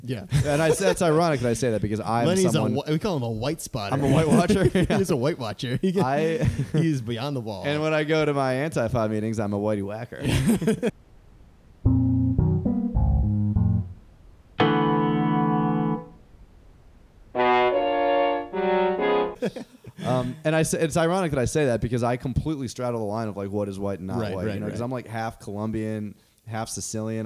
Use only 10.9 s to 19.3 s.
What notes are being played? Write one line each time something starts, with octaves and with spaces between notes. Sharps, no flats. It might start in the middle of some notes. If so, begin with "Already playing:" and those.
F2 A#2 C4
F#2 B2 D#3 F#3
G3 A#3 B3
G#1 C#2
G#2
F2 A2
D3 E3 A3 B3
B2
D4 F4 A#4 C#5
F#3 G3
F3 G#3 B3 C#4 G#4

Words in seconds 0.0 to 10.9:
Yeah. and I that's ironic that I say that because I'm Lenny's someone. a we call him a white spotter. I'm a white watcher. Yeah. He's a white watcher. He can- I- he's beyond the wall. And when I go to my anti-pod meetings, I'm a whitey whacker.